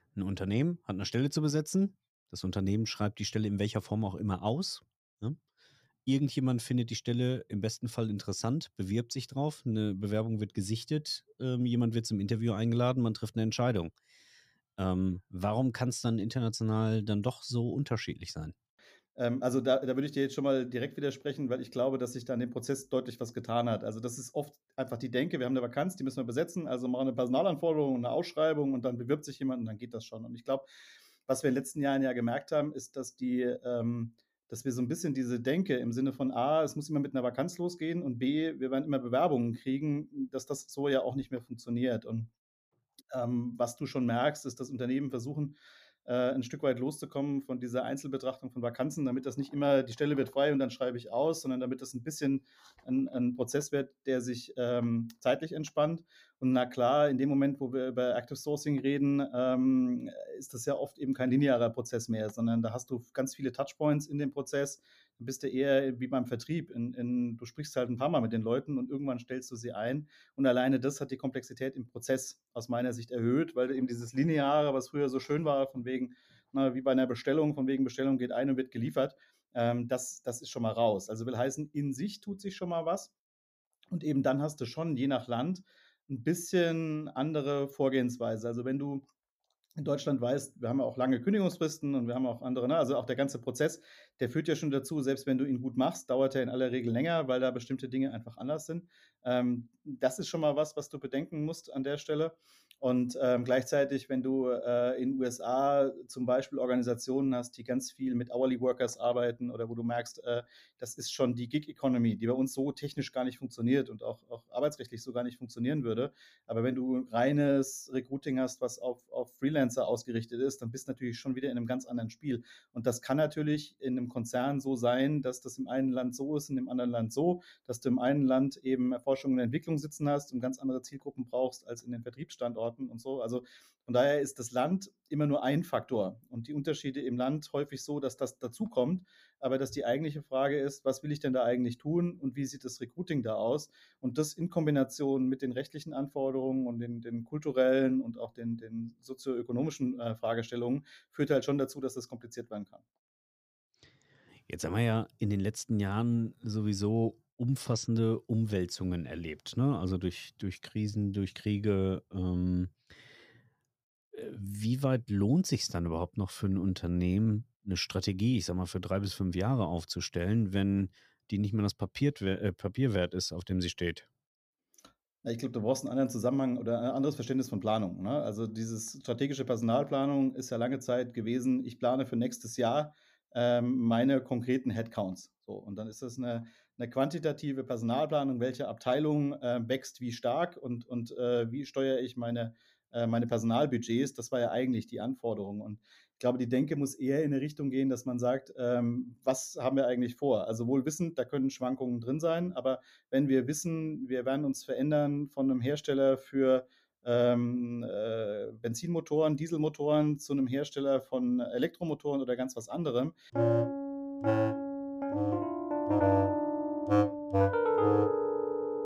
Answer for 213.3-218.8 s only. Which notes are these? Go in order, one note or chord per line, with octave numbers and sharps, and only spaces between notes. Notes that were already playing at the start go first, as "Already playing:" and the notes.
A#2 C#4
A2 C#4
C#4
G#2 D4
F4
E4
D4
G#2 D#4
G2 D4
G#2
G2
B4
A#4
A4
G#2 G#4